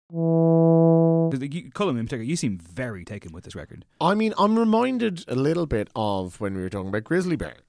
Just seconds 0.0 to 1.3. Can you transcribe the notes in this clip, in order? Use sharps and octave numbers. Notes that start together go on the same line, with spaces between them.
E3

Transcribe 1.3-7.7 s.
Because you, Cullum in particular, you seem very taken with this record. I mean, I'm reminded a little bit of when we were talking about Grizzly Bear